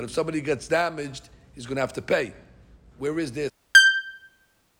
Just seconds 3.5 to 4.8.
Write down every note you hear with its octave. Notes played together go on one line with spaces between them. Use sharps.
G6